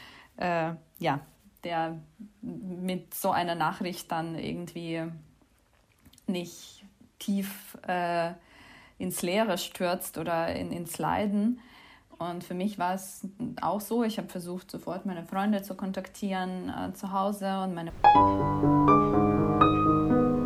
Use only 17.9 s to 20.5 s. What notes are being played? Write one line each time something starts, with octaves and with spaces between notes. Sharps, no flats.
G#5
G2 B5
D3
D3
G#3 D6
G#2
D#3
G#2 D#6
D#3
B3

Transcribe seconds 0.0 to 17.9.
äh, ja, der mit so einer Nachricht dann irgendwie nicht tief äh, ins Leere stürzt oder in, ins Leiden. Und für mich war es auch so, ich habe versucht, sofort meine Freunde zu kontaktieren äh, zu Hause und meine